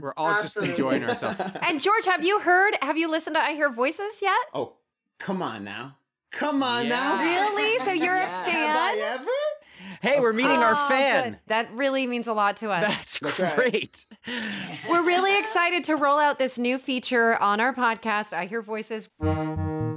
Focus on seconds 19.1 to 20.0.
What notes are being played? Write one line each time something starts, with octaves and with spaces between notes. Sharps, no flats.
F#2 D#3
F#2 D#3
A#2